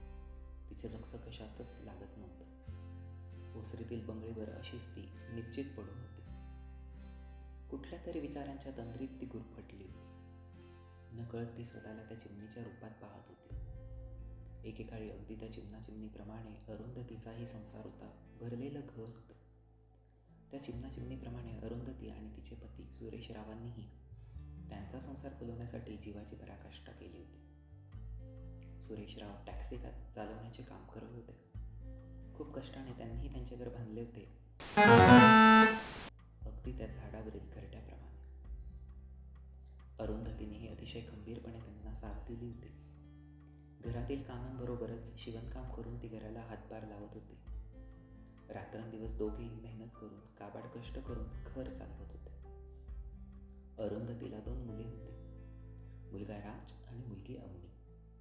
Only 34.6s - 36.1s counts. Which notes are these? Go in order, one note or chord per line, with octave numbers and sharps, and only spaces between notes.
G#3
A#2
F#2
B2
A3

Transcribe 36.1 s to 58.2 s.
अगदी त्या झाडावरील घरट्याप्रमाणे अरुंधतीनेही अतिशय खंबीरपणे त्यांना साथ दिली होती. घरातील कामांबरोबरच शिवणकाम करून ती घराला हातभार लावत होते. रात्रंदिवस दोघेही मेहनत करून काबाड कष्ट करून घर चालवत होते. अरुंधतीला दोन मुले होते. मुलगा राज आणि मुलगी अवनी.